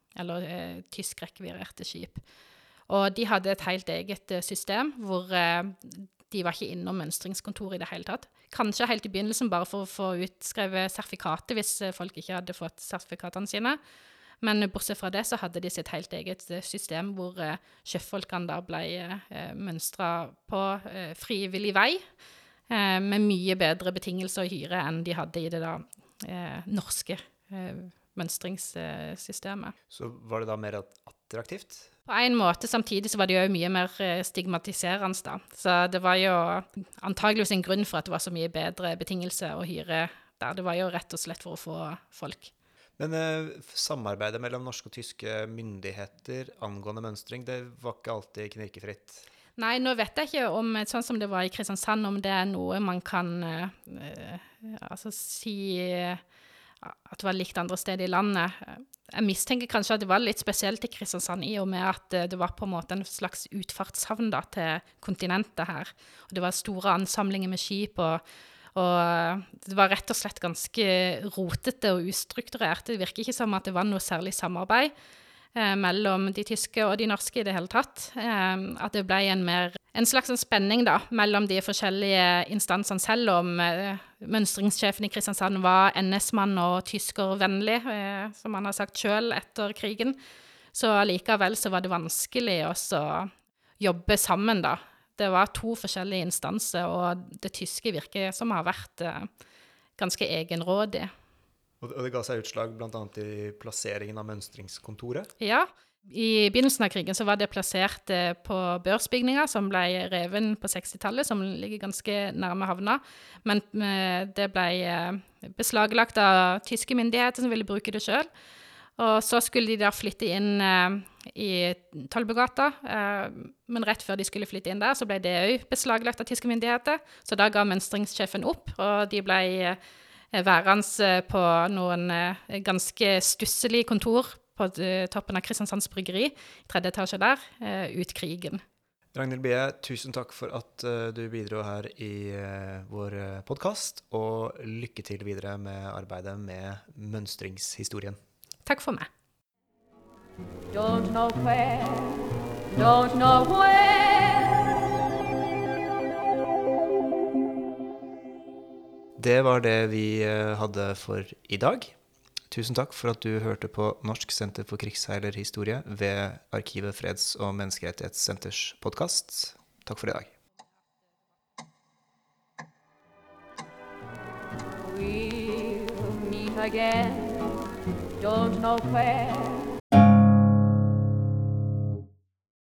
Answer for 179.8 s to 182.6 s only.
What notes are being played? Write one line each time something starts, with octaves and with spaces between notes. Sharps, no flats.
G#2 C#3 F5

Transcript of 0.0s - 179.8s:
eller eh, tysk rekvirerte skip. Og de hadde et helt eget eh, system hvor eh, de var ikke innom mønstringskontoret i det hele tatt. Kanskje helt i begynnelsen bare for å få utskrevet sertifikatet hvis eh, folk ikke hadde fått sertifikatene sine. Men bortsett fra det så hadde de sitt helt eget eh, system hvor eh, sjøfolkene da ble mønstra på frivillig vei. med mye bedre betingelser å hyre enn de hadde i det da norske mønstringssystemet. Så var det da mer attraktivt? På en måte. Samtidig så var det jo mye mer eh, stigmatiserende, da. Så det var jo antageligvis en grunn for at det var så mye bedre betingelser å hyre der. Det var jo rett og slett for å få folk. Men eh, samarbeidet mellom norske og tyske myndigheter angående mønstring, det var ikke alltid knirkefritt? Nei, nå vet jeg ikke om, sånn som det var i Kristiansand, om det er noe man kan eh, altså si eh, at det var likt andre steder i landet. Jeg mistenker kanskje at det var litt spesielt i Kristiansand, i og med at eh, det var på en måte en slags utfartshavn da, til kontinentet her. Og det var store ansamlinger med skip, og, og, eh, det var rett og slett ganske rotete og ustrukturert. Det virker ikke som at det var noe særlig samarbeid eh, mellom de tyske og de norske i det hele tatt. Eh, at det ble en, mer, en slags en spenning da, mellom de forskjellige instansene, selv om eh, mønstringssjefen i Kristiansand var NS-mann og tyskervennlig, eh, som han har sagt sjøl etter krigen. Så allikevel så var det vanskelig å jobbe sammen, da. Det var to forskjellige instanser, og det tyske virker som har vært eh, ganske egenrådig. Og det ga seg utslag bl.a. i plasseringen av mønstringskontoret? Ja. I begynnelsen av krigen så var det plassert eh, på børsbygninger som ble reven på 60-tallet, som ligger ganske nærme havna. Men eh, det ble eh, beslaglagt av tyske myndigheter som ville bruke det sjøl. Og så skulle de da flytte inn i Tollbugata, men rett før de skulle flytte inn der, så ble det òg beslaglagt av tyske myndigheter. Så da ga mønstringssjefen opp, og de ble værende på noen ganske stusselige kontor på toppen av Kristiansands Bryggeri, tredje etasje der, eh, ut krigen. Ragnhild Bie, tusen takk for at du bidro her i vår podkast, og lykke til videre med arbeidet med mønstringshistorien. Takk for meg. Don't know where, don't know where. Det var det vi hadde for i dag. Tusen takk for at du hørte på Norsk senter for krigsseilerhistorie ved Arkivet freds- og menneskerettighetssenters podkast. Takk for i dag. We'll meet again. Don't know where,